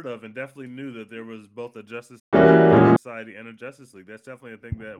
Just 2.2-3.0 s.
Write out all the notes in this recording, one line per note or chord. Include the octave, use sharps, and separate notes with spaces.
E3 G3 A#3 C#4 F#4
A#2 F3 G#3 C#4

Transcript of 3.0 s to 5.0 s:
Society and a Justice League. That's definitely a thing that